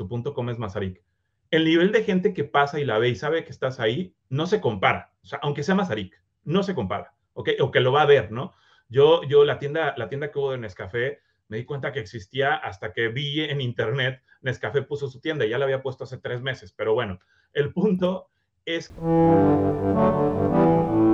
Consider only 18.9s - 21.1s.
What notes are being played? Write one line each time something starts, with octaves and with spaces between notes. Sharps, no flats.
E3
G2
D3
G2
G2
D3 F#3 A3
D3
G2
E3 G3 B3
A2
A2